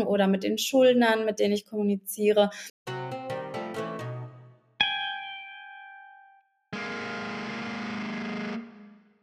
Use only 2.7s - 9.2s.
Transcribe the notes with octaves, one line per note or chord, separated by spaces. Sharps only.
C3 F#3 F#4
C4
D#3 G3
F3 G3 A3
E3 A3 C#4
B2 D#4
G5 G#5
G#3 A#3